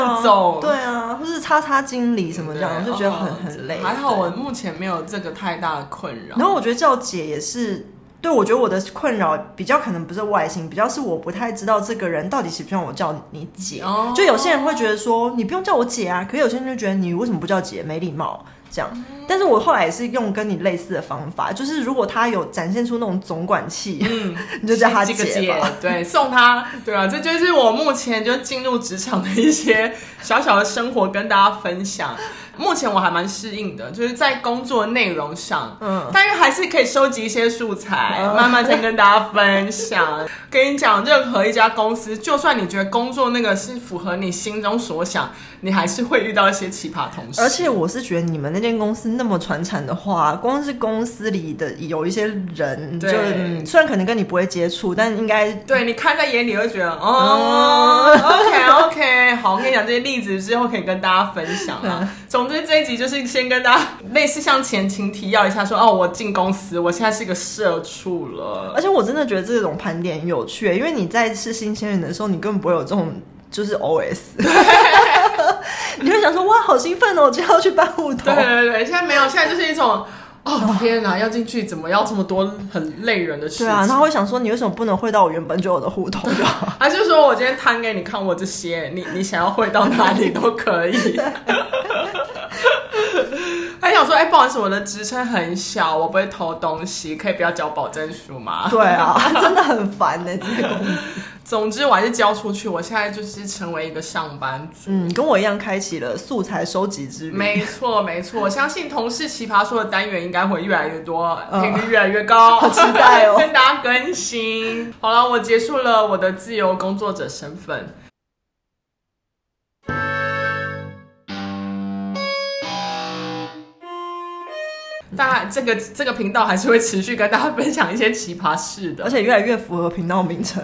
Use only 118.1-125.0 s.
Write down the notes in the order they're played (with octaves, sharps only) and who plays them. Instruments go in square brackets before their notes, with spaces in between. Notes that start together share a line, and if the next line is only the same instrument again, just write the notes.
[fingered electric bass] G2 D3 B3 [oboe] A4 [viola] C#5 [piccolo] G6
[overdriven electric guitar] G2
C#5
D#4 B4
[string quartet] F4
D#5